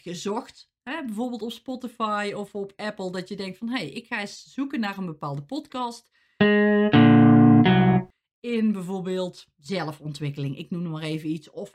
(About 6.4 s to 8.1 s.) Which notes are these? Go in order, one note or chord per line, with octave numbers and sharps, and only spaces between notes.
G#3
A#2 D3
C2 F#3